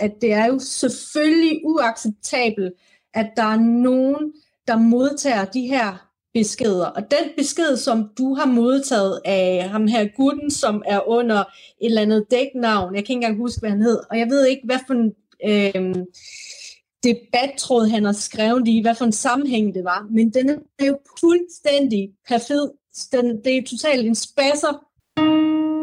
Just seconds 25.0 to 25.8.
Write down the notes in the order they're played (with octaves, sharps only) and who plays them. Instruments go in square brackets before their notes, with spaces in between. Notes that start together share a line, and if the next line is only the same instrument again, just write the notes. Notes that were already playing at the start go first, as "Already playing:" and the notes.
[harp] D#4